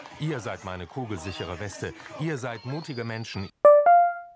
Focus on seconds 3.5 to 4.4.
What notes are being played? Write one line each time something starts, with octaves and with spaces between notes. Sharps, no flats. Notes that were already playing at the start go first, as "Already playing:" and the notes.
D5
F5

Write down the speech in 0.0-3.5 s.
Ihr seid meine kugelsichere Weste. Ihr seid mutige Menschen.